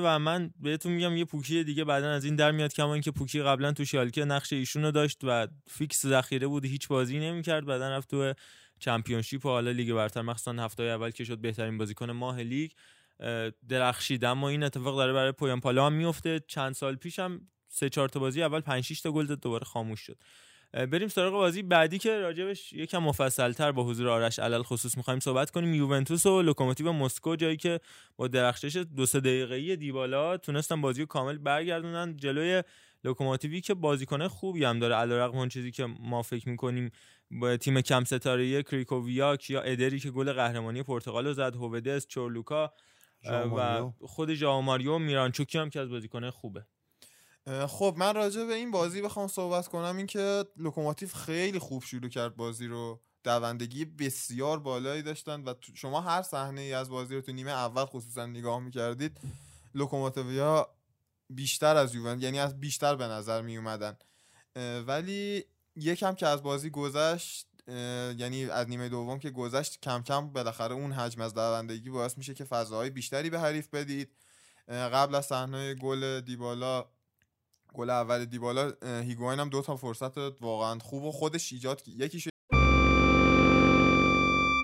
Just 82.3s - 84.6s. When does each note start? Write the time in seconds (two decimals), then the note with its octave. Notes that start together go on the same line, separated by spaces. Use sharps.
82.53 F#1 C2 C4 D6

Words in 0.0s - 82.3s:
و من بهتون میگم یه پوکی دیگه بعدا از این در میاد کما اینکه پوکی قبلا تو شالکه نقش ایشونو داشت و فیکس ذخیره بود هیچ بازی نمی‌کرد. بعدا رفت تو Championship و حالا لیگ برتر مخصوصا هفته اول که شد بهترین بازیکن ماه لیگ. درخشید. اما این اتفاق داره برای پویانپالا هم میفته چند سال پیش هم سه چهار تا بازی اول 5 6 تا گل دوباره خاموش شد. بریم سراغ بازی بعدی که راجبش یکم مفصلتر با حضور آرش علی الخصوص می‌خوایم صحبت کنیم. یوونتوس و لوکوموتیو مسکو جایی که با درخشش دو سه دقیقه‌ای دیبالا تونستن بازی رو کامل برگردونن. جلوی لوکوموتیوی که بازیکن خوبی هم داره. علیرغم اون چیزی که ما فکر می‌کنیم با تیم کم ستاره کریکوویاک یا ادر ی که گل قهرمانی پرتغال رو زد. هوودس چورلوکا و. خود ژائو ماریو میرانچوک هم که از بازیکن خوبه. خب من راجع به این بازی بخوام صحبت کنم این که لوکوموتیو خیلی خوب شروع کرد بازی رو. دوندگی بسیار بالایی داشتن و شما هر صحنه ای از بازی رو تو نیمه اول خصوصا نگاه می‌کردید لوکوموتیویا بیشتر از یوون یعنی از بیشتر به نظر می اومدن ولی یکم که از بازی گذشت یعنی از نیمه دوم که گذشت کم کم بالاخره اون حجم از دوندگی باعث میشه که فضاهای بیشتری به حریف بدید. قبل از صحنه گل دیبالا گل اول دیبالا اه، هیگواین هم دو تا فرصت واقعا خوب و خودش ایجاد یکیشو